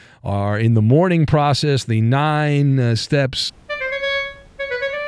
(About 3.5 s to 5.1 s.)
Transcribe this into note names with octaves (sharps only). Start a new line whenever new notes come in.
D5
C5
C#5
C#5
C#5
B4
C#5
D5